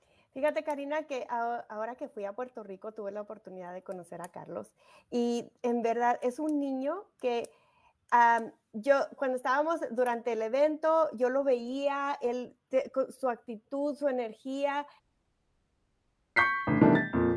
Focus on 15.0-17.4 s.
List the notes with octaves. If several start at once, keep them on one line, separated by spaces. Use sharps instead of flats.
C#6 G6 B6 C7
A1 D3
B2 D#3 E3 G3 A3 D4
A6
F2 A#2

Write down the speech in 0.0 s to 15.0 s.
Fíjate, Karina, que ahora que fui a Puerto Rico tuve la oportunidad de conocer a Carlos y en verdad es un niño que yo, cuando estábamos durante el evento, yo lo veía, él, su actitud, su energía,